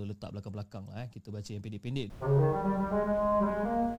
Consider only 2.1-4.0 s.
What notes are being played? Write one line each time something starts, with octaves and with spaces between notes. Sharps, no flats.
C3
C#3
D#3
G3
G3
G3
G#3
G#3
G3
G#3
A#3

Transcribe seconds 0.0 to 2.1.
letak belakang-belakang lah. Eh. Kita baca yang pendek-pendek